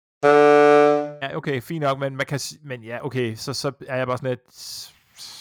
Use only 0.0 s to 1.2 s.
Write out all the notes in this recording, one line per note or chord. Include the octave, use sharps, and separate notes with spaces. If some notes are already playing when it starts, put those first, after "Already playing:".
D3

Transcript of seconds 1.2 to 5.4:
Ja, okay, fint nok, men man kan... Men ja, okay, så, så er jeg bare sådan lidt...